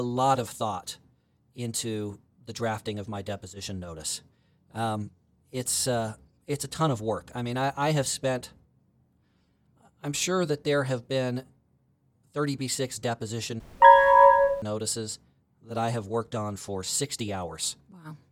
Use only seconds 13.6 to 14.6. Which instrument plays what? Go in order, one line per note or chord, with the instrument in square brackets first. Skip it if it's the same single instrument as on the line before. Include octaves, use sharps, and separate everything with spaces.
[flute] C#5 [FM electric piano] A#5 B5 G#6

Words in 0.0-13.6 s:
lot of thought into the drafting of my deposition notice. Um, it's uh, it's a ton of work. I mean, I, I have spent. I'm sure that there have been 30b6 deposition